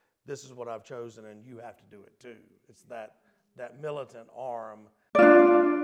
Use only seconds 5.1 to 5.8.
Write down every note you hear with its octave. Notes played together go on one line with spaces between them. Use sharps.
D4 F4 D5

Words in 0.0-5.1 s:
this is what I've chosen and you have to do it too. It's that that militant arm